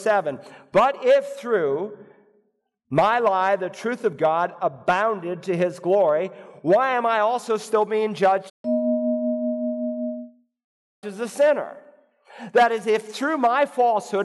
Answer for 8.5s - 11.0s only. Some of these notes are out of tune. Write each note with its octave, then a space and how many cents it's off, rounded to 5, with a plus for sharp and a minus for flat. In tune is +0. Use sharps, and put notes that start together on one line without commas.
B3 -35 D#5 +0